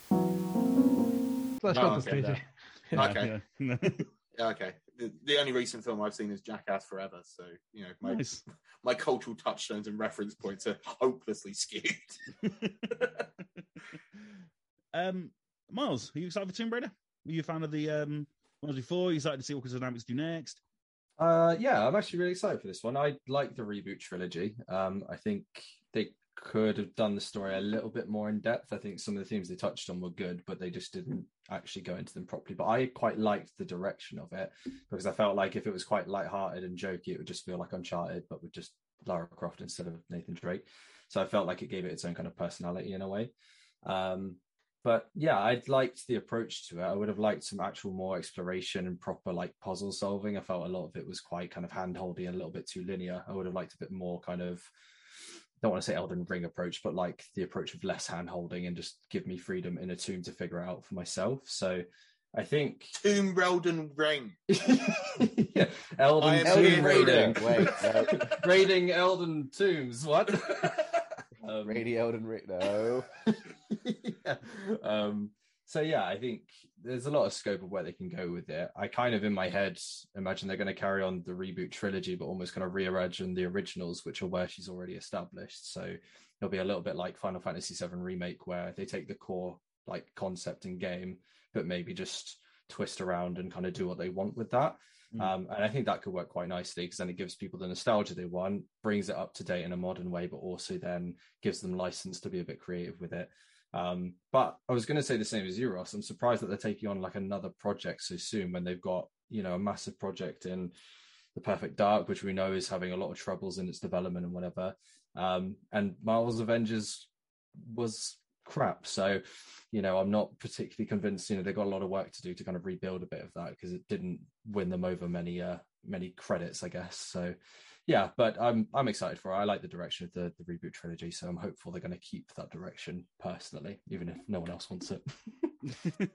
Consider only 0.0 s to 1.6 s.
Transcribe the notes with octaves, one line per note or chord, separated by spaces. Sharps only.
E3 F#3
A#3 C4
B3 C#4
A#3 C4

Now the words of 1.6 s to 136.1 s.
Let's No, not okay, go. Yeah, Okay. yeah. Yeah, okay. The, the only recent film I've seen is Jackass Forever, so you know my nice. my cultural touchstones and reference points are hopelessly skewed. um, Miles, are you excited for Tomb Raider? Were you a fan of the um ones before? Are you excited to see what Crystal Dynamics do next? Uh, yeah, I'm actually really excited for this one. I like the reboot trilogy. Um, I think they could have done the story a little bit more in depth. I think some of the themes they touched on were good, but they just didn't actually go into them properly. But I quite liked the direction of it because I felt like if it was quite light-hearted and jokey, it would just feel like Uncharted, but with just Lara Croft instead of Nathan Drake. So I felt like it gave it its own kind of personality in a way. Um, but yeah, I'd liked the approach to it. I would have liked some actual more exploration and proper like puzzle solving. I felt a lot of it was quite kind of handholdy and a little bit too linear. I would have liked a bit more kind of don't want to say Elden Ring approach, but like the approach of less hand holding and just give me freedom in a tomb to figure out for myself. So I think Tomb Elden Ring. yeah, Elden I am Tomb here. raiding. Wait, no. raiding Elden tombs. What? um, Rainy Elden Ring. No. yeah. Um, so yeah, I think there's a lot of scope of where they can go with it. I kind of in my head imagine they're going to carry on the reboot trilogy, but almost kind of reimagine the originals, which are where she's already established. So it'll be a little bit like Final Fantasy VII remake, where they take the core like concept and game, but maybe just twist around and kind of do what they want with that. Mm. Um, and I think that could work quite nicely because then it gives people the nostalgia they want, brings it up to date in a modern way, but also then gives them license to be a bit creative with it. Um, but I was going to say the same as you, Ross. I'm surprised that they're taking on like another project so soon when they've got, you know, a massive project in the Perfect Dark, which we know is having a lot of troubles in its development and whatever. Um, and Marvel's Avengers was crap. So, you know, I'm not particularly convinced, you know, they've got a lot of work to do to kind of rebuild a bit of that because it didn't win them over many, uh, many credits, I guess. So, yeah, but I'm I'm excited for it. I like the direction of the, the reboot trilogy, so I'm hopeful they're going to keep that direction personally, even if no one else wants it.